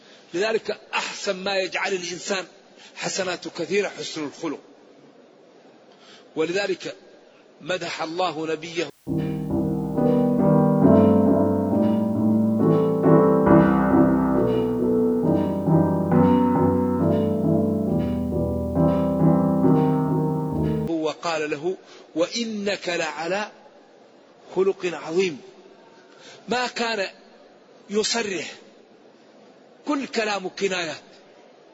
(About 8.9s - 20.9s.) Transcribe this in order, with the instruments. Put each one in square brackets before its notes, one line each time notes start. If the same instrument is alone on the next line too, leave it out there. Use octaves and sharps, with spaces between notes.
[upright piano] C2 C3 D#3
C2 C3 D#3
D#3 G3 B3
D#3 G3 B3
G2 F#3 A3 C4 E4
G2 F#3 A3 C4 E4
A2 G3 D#4
A2 G3 D#4
E3 G3 C4 F#4 A4
E3 G3 C4 F#4 A4
C2 C3 E3
C2 C3 E3
B2 F#3 B3 F#4 A4
B2 F#3 B3 F#4 A4
F#2 E3 G3 D#4
F#2 E3 G3 D#4
F#2 F#3 B3
F#2 F#3 B3
G2 E3 A3 E4
G2 E3 A3 E4
E2 B2 G3
E2 B2 G3
E3 G3 C4
E3 G3 C4
C3 D#3 F#3
C3 D#3 F#3
D#2 D#3 A3 D#4